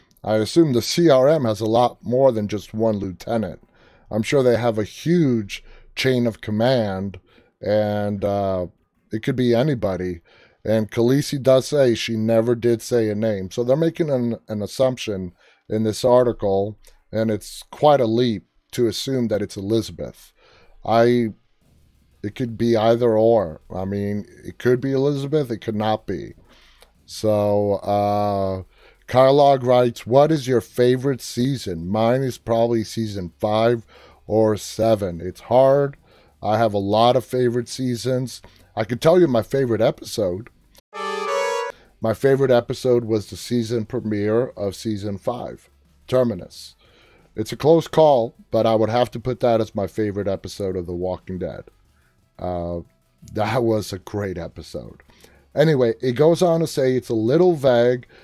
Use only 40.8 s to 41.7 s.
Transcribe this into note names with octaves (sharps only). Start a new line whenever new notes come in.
G3 G#4 A4 D5
A#4 B4 C#5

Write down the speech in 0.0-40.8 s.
I assume the CRM has a lot more than just one lieutenant. I'm sure they have a huge chain of command, and uh, it could be anybody. And Khaleesi does say she never did say a name. So they're making an, an assumption in this article, and it's quite a leap to assume that it's Elizabeth. I it could be either or. I mean, it could be Elizabeth, it could not be. So uh Kylog writes, What is your favorite season? Mine is probably season five or seven. It's hard. I have a lot of favorite seasons. I could tell you my favorite episode.